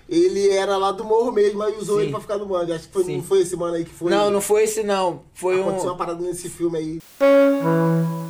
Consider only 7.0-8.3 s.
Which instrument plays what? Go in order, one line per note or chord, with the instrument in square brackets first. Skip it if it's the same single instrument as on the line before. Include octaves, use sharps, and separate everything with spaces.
[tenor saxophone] C#4
E3